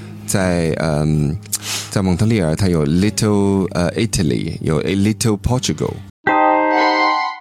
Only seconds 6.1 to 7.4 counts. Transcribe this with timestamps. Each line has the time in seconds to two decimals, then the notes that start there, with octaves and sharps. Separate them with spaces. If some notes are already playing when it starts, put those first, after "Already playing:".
6.27 D#4 G4 C5 D#5 G5 A5
6.73 F#5 B5 C6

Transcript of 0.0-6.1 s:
在嗯，在蒙特利尔，它有 Little 呃 Italy，有 A Little Portugal，